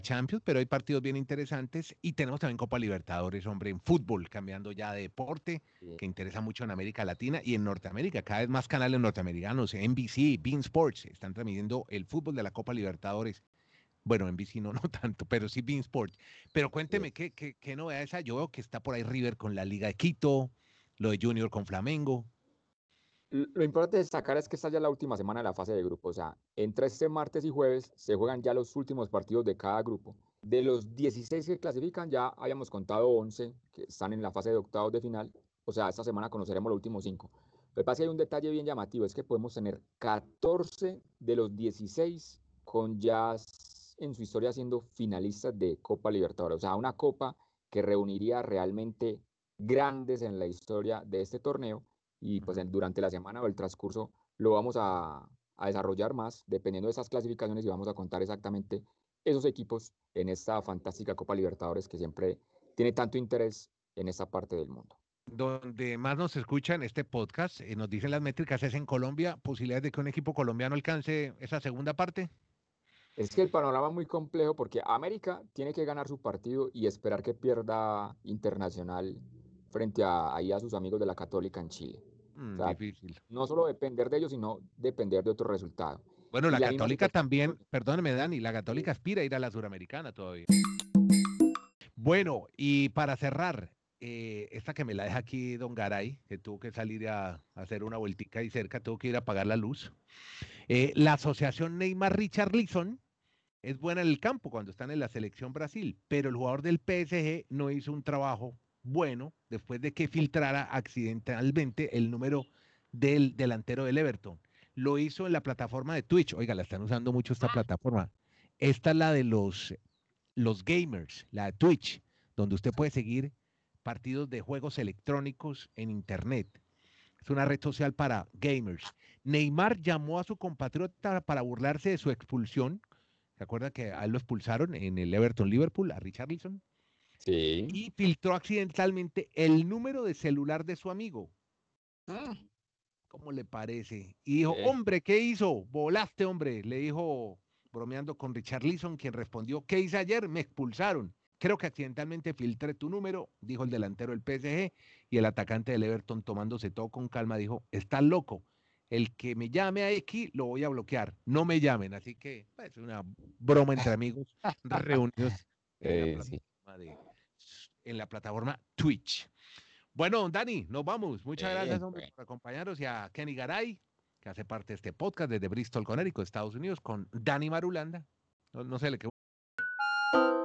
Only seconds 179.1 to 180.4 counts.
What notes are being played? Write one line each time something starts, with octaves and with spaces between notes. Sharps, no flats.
F#6
G#5 F6
C4 E4 B4 C5 A5 D#6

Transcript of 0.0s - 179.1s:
Champions, pero hay partidos bien interesantes y tenemos también Copa Libertadores, hombre, en fútbol, cambiando ya de deporte, que interesa mucho en América Latina y en Norteamérica. Cada vez más canales norteamericanos, NBC, Bean Sports, están transmitiendo el fútbol de la Copa Libertadores. Bueno, NBC no, no tanto, pero sí Bean Sports. Pero cuénteme, ¿qué, qué, qué novedades hay? Yo veo que está por ahí River con la Liga de Quito, lo de Junior con Flamengo. Lo importante destacar es que está ya la última semana de la fase de grupo. O sea, entre este martes y jueves se juegan ya los últimos partidos de cada grupo. De los 16 que clasifican, ya habíamos contado 11 que están en la fase de octavos de final. O sea, esta semana conoceremos los últimos 5. Lo que pasa es que hay un detalle bien llamativo, es que podemos tener 14 de los 16 con ya en su historia siendo finalistas de Copa Libertadores. O sea, una copa que reuniría realmente grandes en la historia de este torneo y pues durante la semana o el transcurso lo vamos a, a desarrollar más dependiendo de esas clasificaciones y vamos a contar exactamente esos equipos en esta fantástica Copa Libertadores que siempre tiene tanto interés en esta parte del mundo. Donde más nos escuchan este podcast, eh, nos dicen las métricas, es en Colombia, posibilidades de que un equipo colombiano alcance esa segunda parte. Es que el panorama es muy complejo porque América tiene que ganar su partido y esperar que pierda Internacional frente a, ahí a sus amigos de la Católica en Chile. Mm, difícil. No solo depender de ellos, sino depender de otro resultado. Bueno, la, Católica también, perdóneme Dani, la Católica aspira a ir a la Suramericana todavía. Bueno, y para cerrar, eh, esta que me la deja aquí Don Garay, que tuvo que salir a, hacer una vueltica ahí cerca, tuvo que ir a apagar la luz. Eh, la asociación Neymar Richarlison es buena en el campo cuando están en la selección Brasil, pero el jugador del PSG no hizo un trabajo bueno después de que filtrara accidentalmente el número del delantero del Everton. Lo hizo en la plataforma de Twitch. Oiga, la están usando mucho esta ah. plataforma. Esta es la de los, los gamers, la de Twitch, donde usted puede seguir partidos de juegos electrónicos en Internet. Es una red social para gamers. Neymar llamó a su compatriota para burlarse de su expulsión. ¿Se acuerda que a él lo expulsaron en el Everton Liverpool, a Richarlison? Y filtró accidentalmente el número de celular de su amigo. Ah. ¿Cómo le parece? Y dijo, hombre, ¿qué hizo? Volaste, hombre. Le dijo, bromeando con Richard Leeson, quien respondió, ¿qué hice ayer? Me expulsaron. Creo que accidentalmente filtré tu número, dijo el delantero del PSG, y el atacante del Everton, tomándose todo con calma, dijo, estás loco. El que me llame a X lo voy a bloquear. No me llamen. Así que es pues, una broma entre amigos reunidos. Eh, en la plataforma Twitch. Bueno, Dani, nos vamos. Muchas gracias por acompañarnos y a Kenny Garay, que hace parte de este podcast desde Bristol, Connecticut, Estados Unidos, con Dani Marulanda. No, sé, le queda